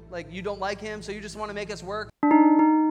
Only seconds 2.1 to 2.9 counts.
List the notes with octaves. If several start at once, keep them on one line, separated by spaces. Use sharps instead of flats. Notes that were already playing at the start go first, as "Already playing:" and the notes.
D4
D#4
D#4